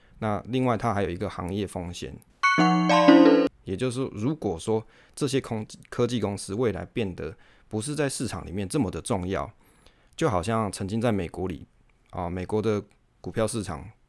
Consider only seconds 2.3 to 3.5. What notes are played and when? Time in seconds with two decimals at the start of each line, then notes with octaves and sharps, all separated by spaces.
2.43 C#6 F#6 C#7
2.58 F3 D#4 F#5 C#6
2.89 D5 F5 A5 B5 C6
3.08 C#4 D4 E4 C5
3.25 A4 B4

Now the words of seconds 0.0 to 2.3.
那另外它还有一个行业风险，